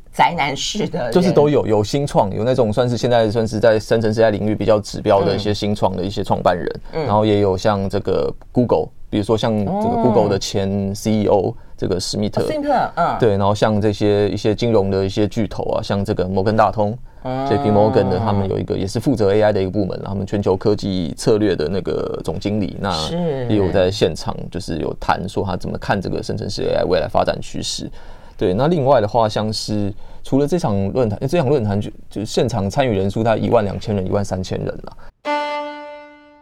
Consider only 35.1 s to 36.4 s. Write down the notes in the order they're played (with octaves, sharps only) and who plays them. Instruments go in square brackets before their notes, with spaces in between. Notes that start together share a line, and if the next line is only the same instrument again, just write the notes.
[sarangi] D4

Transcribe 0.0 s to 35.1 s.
宅男式的，就是都有有新创，有那种算是现在算是在生成式 AI 领域比较指标的一些新创的一些创办人，嗯、然后也有像这个 Google，比如说像这个 Google 的前 CEO 这个史密特，史密特，嗯，对，然后像这些一些金融的一些巨头啊，像这个摩根大通、嗯、JP Morgan 的，他们有一个也是负责 AI 的一个部门，他们全球科技策略的那个总经理，那 也有在现场就是有谈说他怎么看这个生成式 AI 未来发展趋势。对，那另外的话，像是除了这场论坛，这场论坛就就现场参与人数，它一万两千人，一万三千人了。